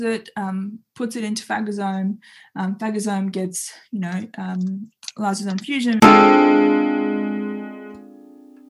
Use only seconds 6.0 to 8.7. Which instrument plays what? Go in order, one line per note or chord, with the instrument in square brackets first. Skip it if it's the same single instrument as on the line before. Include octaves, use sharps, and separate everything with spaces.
[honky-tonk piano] G#3 [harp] C4 D4 G#4 [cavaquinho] F4 A4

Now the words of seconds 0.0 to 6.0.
it, um, puts it into phagosome. Um, phagosome gets you know um, lysosome fusion,